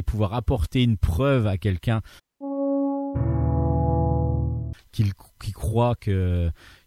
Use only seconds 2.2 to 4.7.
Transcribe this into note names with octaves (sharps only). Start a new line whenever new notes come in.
C#4
D#2 A#2 C#3 E3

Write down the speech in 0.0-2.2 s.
pouvoir apporter une preuve à quelqu'un